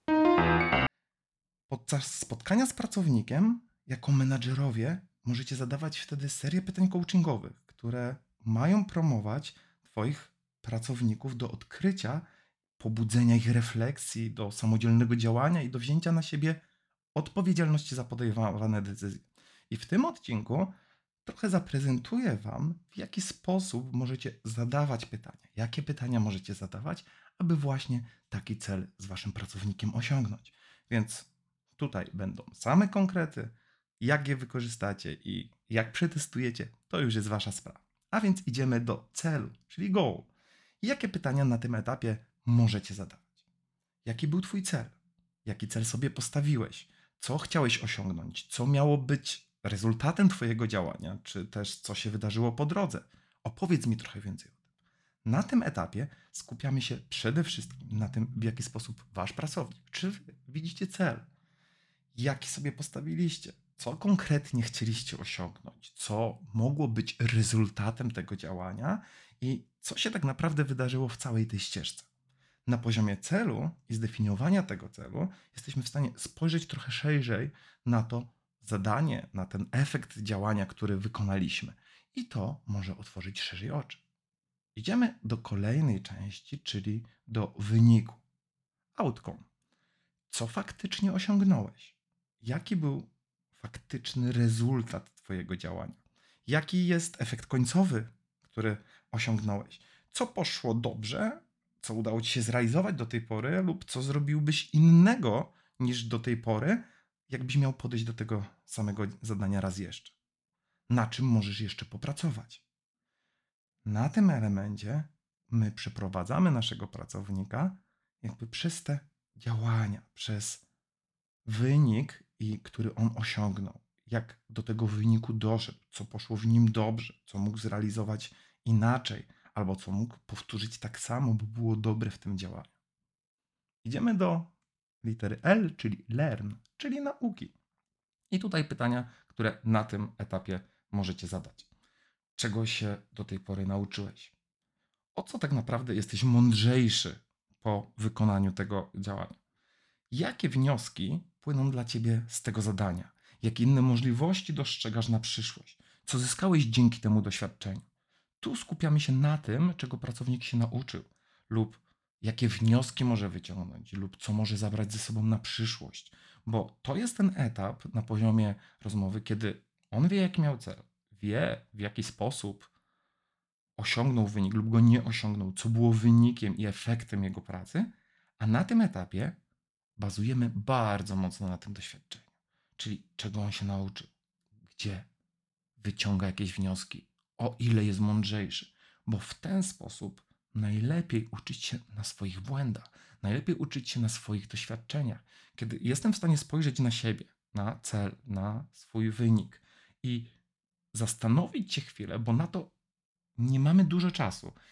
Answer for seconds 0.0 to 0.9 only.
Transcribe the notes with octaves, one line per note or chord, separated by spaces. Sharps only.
D#4
F4
E2
C#7
C2